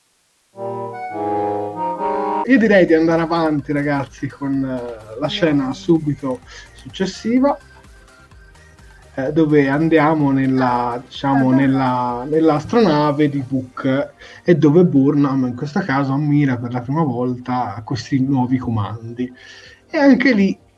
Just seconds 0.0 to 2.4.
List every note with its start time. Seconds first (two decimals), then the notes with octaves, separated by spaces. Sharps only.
0.56 A#2 G3
0.93 F#5
1.10 G#2 E3
1.75 F3 D#4
1.98 G3 G#3 C#4 D#4